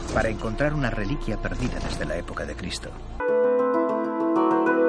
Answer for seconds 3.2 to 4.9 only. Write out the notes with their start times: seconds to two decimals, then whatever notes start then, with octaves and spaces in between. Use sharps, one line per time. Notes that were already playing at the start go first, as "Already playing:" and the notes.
Already playing: D4 A4 B4
3.28 A3
3.44 C4
3.59 C4
3.74 E4
3.89 A3
4.04 E4
4.20 A3
4.36 F#3 D5
4.51 F#3 C5
4.66 C4 B4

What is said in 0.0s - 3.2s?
para encontrar una reliquia perdida desde la época de Cristo.